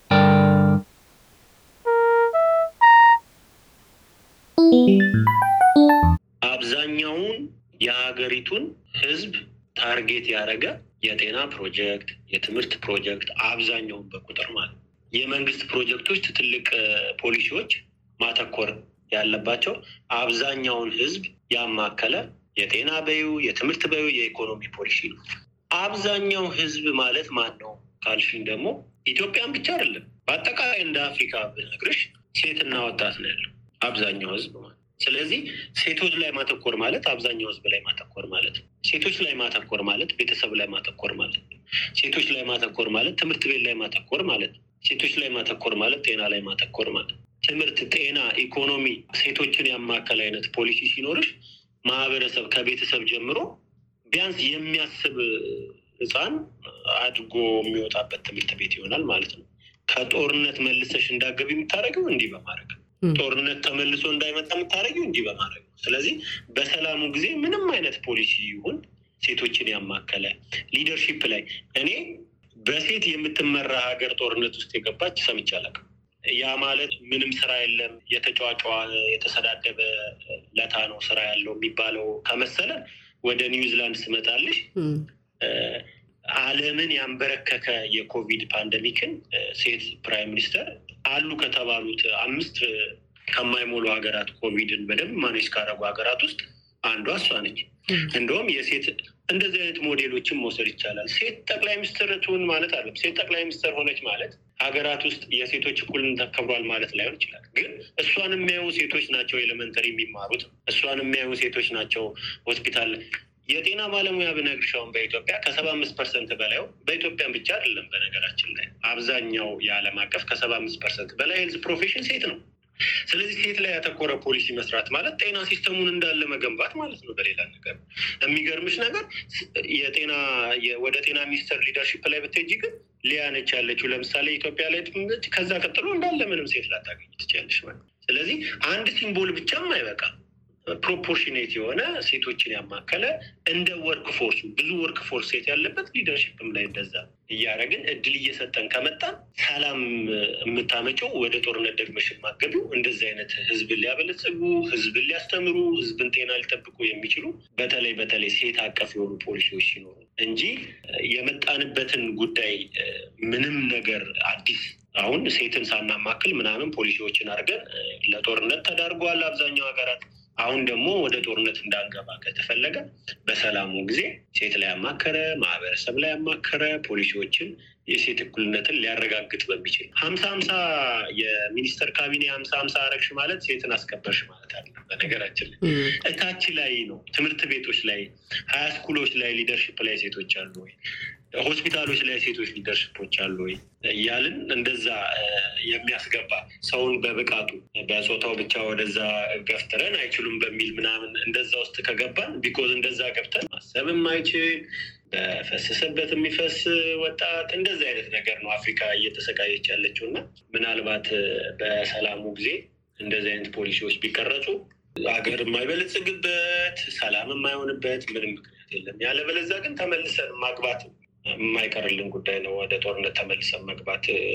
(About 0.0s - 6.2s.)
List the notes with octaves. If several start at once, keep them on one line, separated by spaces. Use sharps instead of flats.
G2 D3 A#4 D5 G5
A#4
E5
A#5
E4
B3
G3
A6
A2
B5
G5
F#5
D4
A5
E2